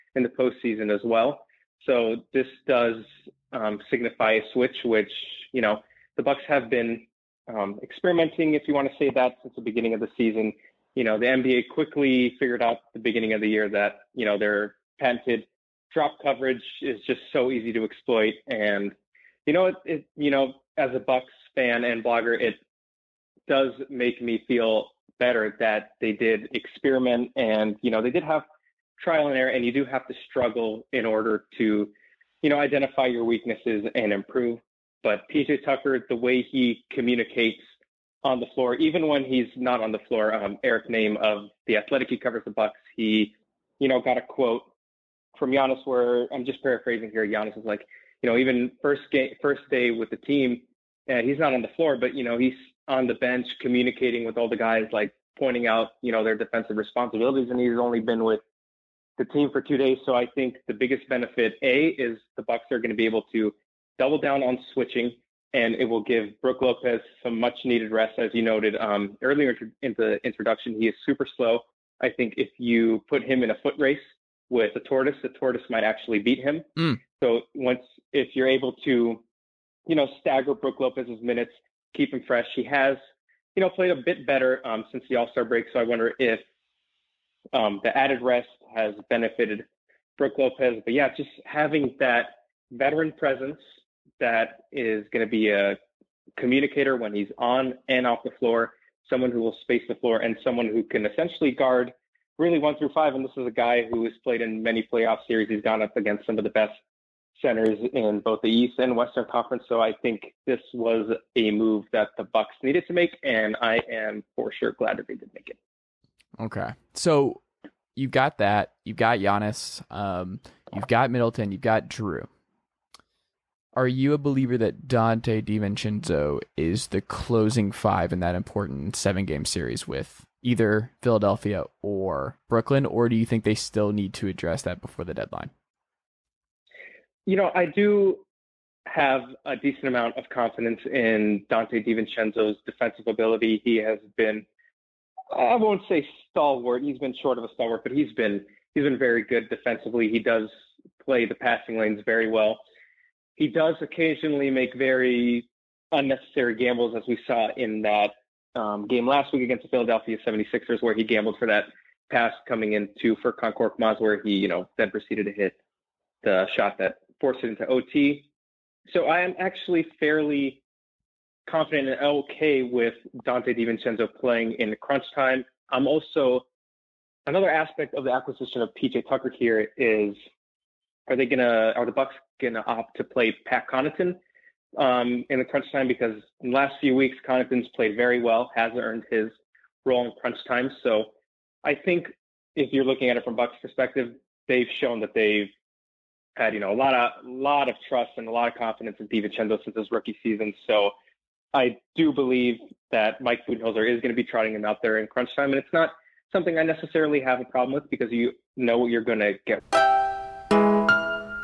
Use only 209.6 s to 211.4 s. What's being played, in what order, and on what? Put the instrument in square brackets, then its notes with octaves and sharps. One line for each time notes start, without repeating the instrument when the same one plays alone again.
[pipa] G4 E5 G5
[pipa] E3 [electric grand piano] G#3
[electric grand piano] F6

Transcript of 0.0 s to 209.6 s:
in the postseason as well. So this does um, signify a switch, which you know the Bucks have been um, experimenting, if you want to say that, since the beginning of the season. You know, the NBA quickly figured out the beginning of the year that you know their patented drop coverage is just so easy to exploit, and you know, it, it you know, as a Bucks fan and blogger, it does make me feel better that. They did experiment and you know they did have trial and error and you do have to struggle in order to you know identify your weaknesses and improve. But PJ Tucker the way he communicates on the floor even when he's not on the floor um, Eric Nehm of the Athletic he covers the Bucks. He you know got a quote from Giannis where I'm just paraphrasing here Giannis is like you know even first game first day with the team uh, he's not on the floor but you know he's on the bench communicating with all the guys, like pointing out, you know, their defensive responsibilities. And he's only been with the team for two days. So I think the biggest benefit, A, is the Bucks are going to be able to double down on switching and it will give Brook Lopez some much needed rest. As you noted um, earlier in the introduction, he is super slow. I think if you put him in a foot race with a tortoise, the tortoise might actually beat him. Mm. So once, if you're able to, you know, stagger Brook Lopez's minutes, keep him fresh. He has, you know, played a bit better um, since the All Star break. So I wonder if um, the added rest has benefited Brook Lopez. But yeah, just having that veteran presence that is going to be a communicator when he's on and off the floor, someone who will space the floor, and someone who can essentially guard really one through five. And this is a guy who has played in many playoff series. He's gone up against some of the best centers in both the East and Western Conference. So I think this was a move that the Bucks needed to make, and I am for sure glad that they did make it. Okay, so you've got that. You've got Giannis. Um, you've got Middleton. You've got Jrue. Are you a believer that Donte DiVincenzo is the closing five in that important seven game series with either Philadelphia or Brooklyn, or do you think they still need to address that before the deadline? You know, I do have a decent amount of confidence in Donte DiVincenzo's defensive ability. He has been, I won't say stalwart. He's been short of a stalwart, but he's been he's been very good defensively. He does play the passing lanes very well. He does occasionally make very unnecessary gambles, as we saw in that um, game last week against the Philadelphia 76ers, where he gambled for that pass coming into Furkan Korkmaz, where he, you know, then proceeded to hit the shot that force it into OT. So I am actually fairly confident and okay with Donte DiVincenzo playing in crunch time. I'm also another aspect of the acquisition of PJ Tucker here is are they gonna are the Bucks gonna opt to play Pat Connaughton um, in the crunch time because in the last few weeks Connaughton's played very well, has earned his role in crunch time. So I think if you're looking at it from Bucks perspective, they've shown that they've had you know a lot of lot of trust and a lot of confidence in DiVincenzo since his rookie season. So I do believe that Mike Budenholzer is going to be trotting him out there in crunch time, and it's not something I necessarily have a problem with because you know what you're going to get